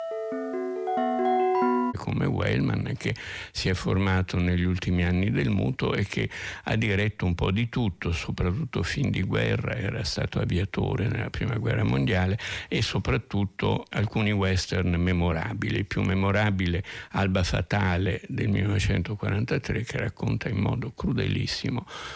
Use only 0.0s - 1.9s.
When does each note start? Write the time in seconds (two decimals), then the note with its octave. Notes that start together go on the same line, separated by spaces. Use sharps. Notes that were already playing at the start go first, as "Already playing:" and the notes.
Already playing: E5
0.11 A4
0.32 C4
0.53 F#4
0.76 A4
0.87 F#5
0.97 B3 E5
1.19 F#4
1.25 F#5
1.40 F#4
1.55 B5
1.62 B3